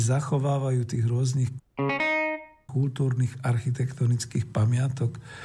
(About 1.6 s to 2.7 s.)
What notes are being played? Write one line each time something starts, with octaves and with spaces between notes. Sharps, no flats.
C#3
C#4
D#4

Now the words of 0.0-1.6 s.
zachovávajú tých rôznych